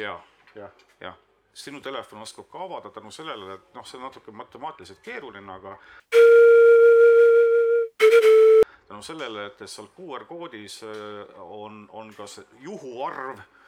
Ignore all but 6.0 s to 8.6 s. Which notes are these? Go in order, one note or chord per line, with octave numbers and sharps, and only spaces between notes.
A#4
A4
A#4
A4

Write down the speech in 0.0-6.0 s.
ja, jah ja. ja sinu telefon oskab ka avada tänu sellele, et noh, see on natuke matemaatiliselt keeruline, aga